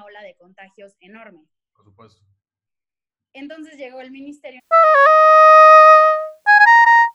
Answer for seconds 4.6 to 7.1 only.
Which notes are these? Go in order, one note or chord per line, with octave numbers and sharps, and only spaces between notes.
E5
D#5
C#5
D#5
G#5
G#5
A#5
A#5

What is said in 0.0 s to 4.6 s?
ola de contagios enorme. Por supuesto. Entonces llegó el ministerio